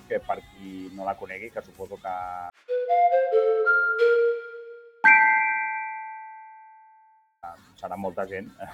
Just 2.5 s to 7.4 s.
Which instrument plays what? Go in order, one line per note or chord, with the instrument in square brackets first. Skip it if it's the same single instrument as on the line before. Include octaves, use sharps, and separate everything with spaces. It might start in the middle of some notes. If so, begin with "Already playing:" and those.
[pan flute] B4
F5
C5
A4
F6
A#4
[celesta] A5 G6 B6 C7 D7